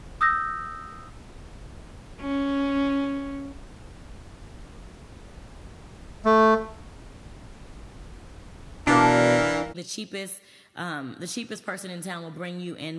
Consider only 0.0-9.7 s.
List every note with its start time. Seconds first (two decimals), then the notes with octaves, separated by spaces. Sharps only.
0.21 D#6 E6 G6 A#6
2.21 C#4
6.25 A3
8.87 B2 E3 D4 A#4 F5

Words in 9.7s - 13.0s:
the cheapest, um, the cheapest person in town will bring you in